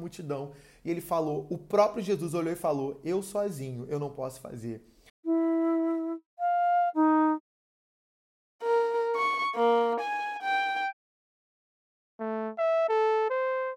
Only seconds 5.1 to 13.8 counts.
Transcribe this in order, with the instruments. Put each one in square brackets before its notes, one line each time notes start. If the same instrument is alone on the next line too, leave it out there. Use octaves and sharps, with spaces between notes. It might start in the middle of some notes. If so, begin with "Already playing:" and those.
[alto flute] E4
F5
D#4
[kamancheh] A#4
C#6
A#3
G#5
G5
[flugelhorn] A3
E5
A4
C5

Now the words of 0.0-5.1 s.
multidão. E ele falou: o próprio Jesus olhou e falou: Eu sozinho eu não posso fazer.